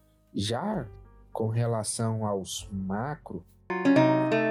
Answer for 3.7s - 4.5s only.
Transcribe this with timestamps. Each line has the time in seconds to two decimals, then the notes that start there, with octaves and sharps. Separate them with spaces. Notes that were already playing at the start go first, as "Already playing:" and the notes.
Already playing: F#3 F4
3.85 C#4
3.96 C3 D#4
4.32 A3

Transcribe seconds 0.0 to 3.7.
Já com relação aos macro